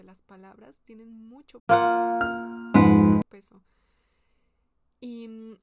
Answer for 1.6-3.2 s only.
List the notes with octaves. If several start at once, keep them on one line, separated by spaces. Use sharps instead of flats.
A#3 F4 F#5
F6
F2 G#2 G#3 B4 F#5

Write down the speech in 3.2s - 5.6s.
peso. Y mm,